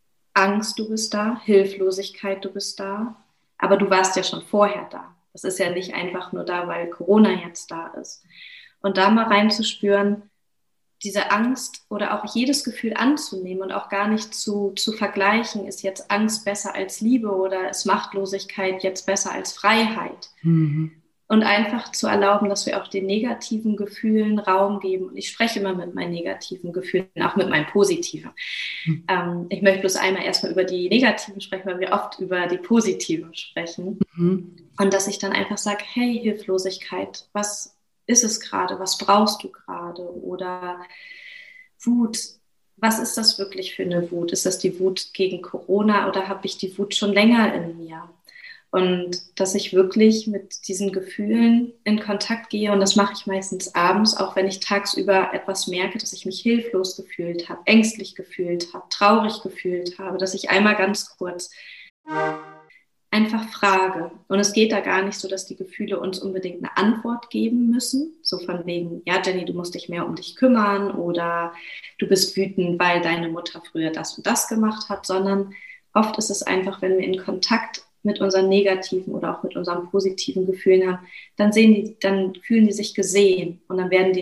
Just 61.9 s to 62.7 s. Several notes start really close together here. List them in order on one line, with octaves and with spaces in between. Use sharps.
D#4 D#3 G4